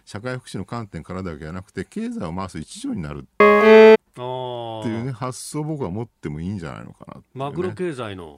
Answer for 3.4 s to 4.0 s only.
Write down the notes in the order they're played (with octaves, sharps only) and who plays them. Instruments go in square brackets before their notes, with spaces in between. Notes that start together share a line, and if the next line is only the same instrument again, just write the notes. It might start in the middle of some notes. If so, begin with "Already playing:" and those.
Already playing: [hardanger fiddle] G#3 [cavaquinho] G#4 C#5
[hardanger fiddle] A3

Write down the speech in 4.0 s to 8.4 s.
っていうね発想を僕は持ってもいいんじゃないのかなねマクロ経済の。